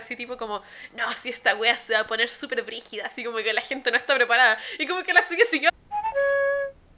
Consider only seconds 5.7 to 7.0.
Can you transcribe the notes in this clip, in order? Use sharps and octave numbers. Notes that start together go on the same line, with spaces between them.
G#5
A5
C#5